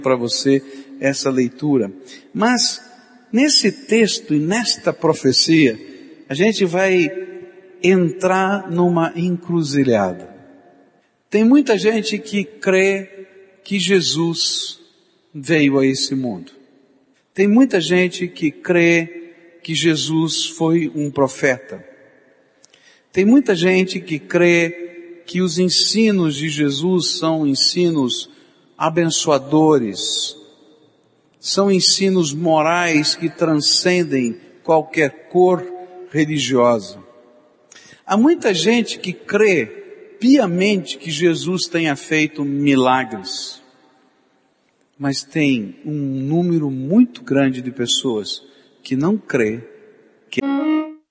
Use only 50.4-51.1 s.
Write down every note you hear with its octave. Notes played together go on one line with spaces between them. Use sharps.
C#4
D#4